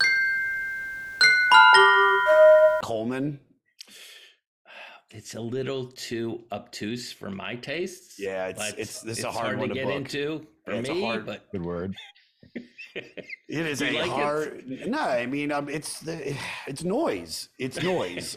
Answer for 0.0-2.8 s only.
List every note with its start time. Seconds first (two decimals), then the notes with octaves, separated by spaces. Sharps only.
0.01 G6 C7
1.21 F#6 C7
1.52 A5 B5 F6
1.74 G4 A#6 G7
2.26 D#5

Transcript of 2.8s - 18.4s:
Coleman? It's a little too obtuse for my tastes. Yeah, it's but it's this it's a hard, one to get book. into for Yeah, it's a me. hard- but Good word. It is You a like it? hard. No, I mean, um, it's the it's noise. It's noise.